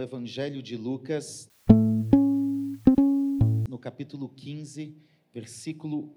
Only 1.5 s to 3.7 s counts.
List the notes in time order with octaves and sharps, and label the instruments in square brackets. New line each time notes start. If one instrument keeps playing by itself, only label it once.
[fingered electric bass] A2 A3
C#4
C4
C#4
A2